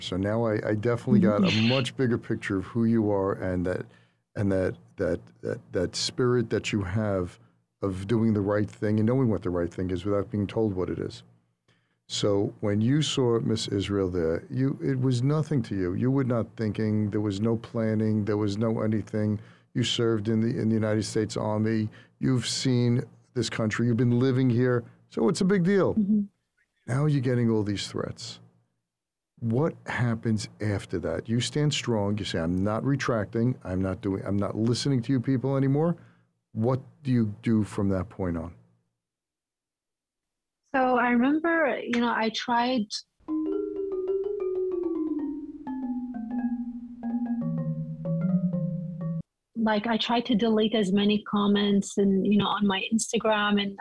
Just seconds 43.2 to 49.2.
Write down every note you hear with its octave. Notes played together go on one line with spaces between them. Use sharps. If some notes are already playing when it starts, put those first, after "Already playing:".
D#4
G4
G#4
G4
F#4
G4
G#4
F#4
F#4
F4
E4
D#4
D4
C#4
C4
B3
A3
B3
A#3
A#3
B3
A#3
E3
D#3
E3
F#3
F3
D#3
E3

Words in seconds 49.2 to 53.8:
like I tried to delete as many comments and you know on my Instagram and